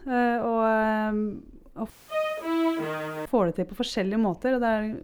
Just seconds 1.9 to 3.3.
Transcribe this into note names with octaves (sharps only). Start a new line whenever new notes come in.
D#5
E4
D#3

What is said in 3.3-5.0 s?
får det til på forskjellige måter. Og det er